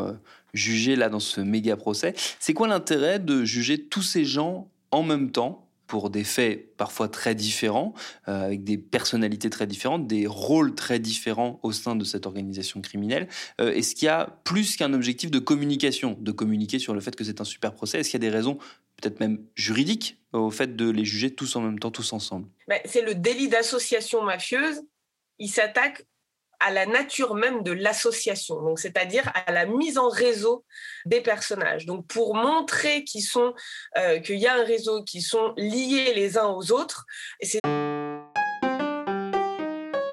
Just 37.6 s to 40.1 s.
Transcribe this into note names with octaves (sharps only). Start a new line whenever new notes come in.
D3
G#5
C4
D4
G3
G4
D#4
C#5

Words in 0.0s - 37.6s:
euh, jugées là dans ce méga procès. C'est quoi l'intérêt de juger tous ces gens en même temps pour des faits parfois très différents, euh, avec des personnalités très différentes, des rôles très différents au sein de cette organisation criminelle? Euh, est-ce qu'il y a plus qu'un objectif de communication, de communiquer sur le fait que c'est un super procès? Est-ce qu'il y a des raisons peut-être même juridiques au fait de les juger tous en même temps, tous ensemble? Ben, C'est le délit d'association mafieuse. Il s'attaque à la nature même de l'association, donc c'est-à-dire à la mise en réseau des personnages. Donc pour montrer qu'ils sont, euh, qu'il y a un réseau, qui sont liés les uns aux autres, et c'est